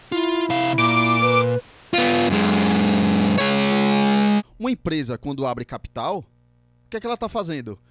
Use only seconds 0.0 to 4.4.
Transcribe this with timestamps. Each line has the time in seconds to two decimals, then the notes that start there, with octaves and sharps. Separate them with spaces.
0.12 E4 F4
0.50 C3 F5
0.78 A#2 D6
1.21 B4
1.94 B3 F4
2.30 F#2 G#3
3.38 G#3 C#5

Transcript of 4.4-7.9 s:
Uma empresa, quando abre capital, o que, é que ela está fazendo?